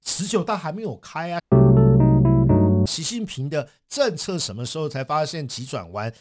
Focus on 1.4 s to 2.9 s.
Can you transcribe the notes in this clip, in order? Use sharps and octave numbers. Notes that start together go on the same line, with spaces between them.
C2 C3 F#3 A3 G4
A4
D#4
E4
G2 F#3 A3 D#4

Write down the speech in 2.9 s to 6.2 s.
习近平的政策什么时候才发现急转弯？